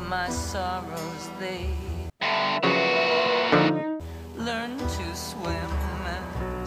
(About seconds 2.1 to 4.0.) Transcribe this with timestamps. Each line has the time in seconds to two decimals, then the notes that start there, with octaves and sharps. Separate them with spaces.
2.22 G2 D3 E5
2.63 A#2 C#3 F3 F#3 F#4 B4 E5
3.52 D3 F3 D#4